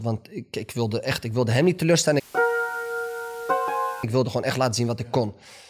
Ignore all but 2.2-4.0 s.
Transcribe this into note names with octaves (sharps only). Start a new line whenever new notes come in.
A#4 F#5
C5 F#5
G#5